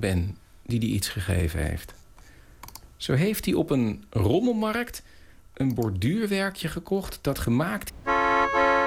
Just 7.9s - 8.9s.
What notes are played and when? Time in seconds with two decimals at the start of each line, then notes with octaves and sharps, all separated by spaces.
8.06 C#4 F4 A4 C#5
8.53 C#4 F4 A4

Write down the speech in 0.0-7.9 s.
ben die die iets gegeven heeft. Zo heeft hij op een rommelmarkt een borduurwerkje gekocht dat gemaakt